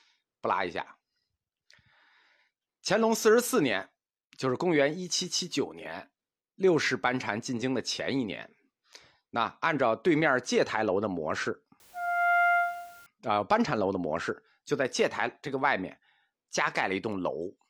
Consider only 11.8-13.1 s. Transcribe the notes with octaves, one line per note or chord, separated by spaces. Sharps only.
F5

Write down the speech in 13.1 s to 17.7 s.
啊，班禅楼的模式，就在戒台这个外面加盖了一栋楼，